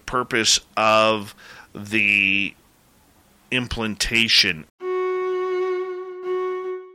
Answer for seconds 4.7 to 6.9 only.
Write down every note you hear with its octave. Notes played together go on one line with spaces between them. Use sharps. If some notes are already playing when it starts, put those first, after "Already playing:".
F#4
F#4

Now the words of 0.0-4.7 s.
purpose of the implantation